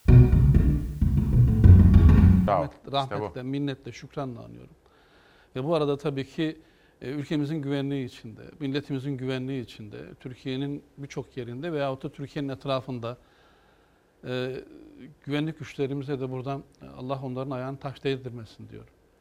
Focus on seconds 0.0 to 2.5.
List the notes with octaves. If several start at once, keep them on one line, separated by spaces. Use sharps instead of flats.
B2
C#3
D3
C#3
C#3
B2
A2
F#2
F#2
E2
E2
F#2